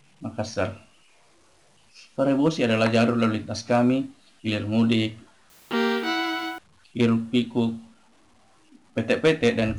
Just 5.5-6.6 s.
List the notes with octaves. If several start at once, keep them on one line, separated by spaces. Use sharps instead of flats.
A#3 G4
E4 F#5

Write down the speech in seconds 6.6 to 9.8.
hiruk pikuk, PT-PT dan